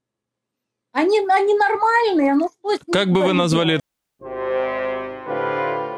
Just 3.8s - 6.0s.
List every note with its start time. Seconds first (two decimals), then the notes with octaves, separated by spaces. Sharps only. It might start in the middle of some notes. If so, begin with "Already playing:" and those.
4.22 G#1 C3 C5
5.26 A2 D3 F4 G4 B4 C5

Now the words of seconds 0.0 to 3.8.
Они, они нормальные, ну что с Как бы вы назвали делать?